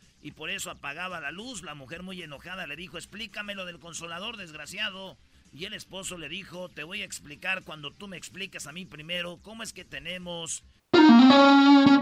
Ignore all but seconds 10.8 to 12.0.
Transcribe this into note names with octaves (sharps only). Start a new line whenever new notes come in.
F4
D#4
A#3
C4
C#4
C#4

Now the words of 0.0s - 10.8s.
y por eso apagaba la luz. La mujer muy enojada le dijo, explícame lo del consolador, desgraciado. Y el esposo le dijo, te voy a explicar cuando tú me expliques a mí primero cómo es que tenemos